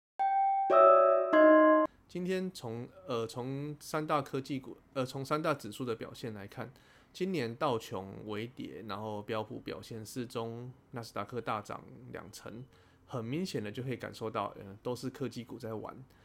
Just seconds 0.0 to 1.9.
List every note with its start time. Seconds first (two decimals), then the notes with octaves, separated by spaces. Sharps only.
0.19 G5
0.70 F#4 C#5 D5 E5 D#6 E6
1.33 D#4 D#5 C6 G#6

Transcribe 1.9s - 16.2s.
今天从呃从三大科技股，呃从三大指数的表现来看，今年道琼微跌，然后标普表现适中，纳斯达克大涨两成，很明显的就可以感受到，呃，都是科技股在玩，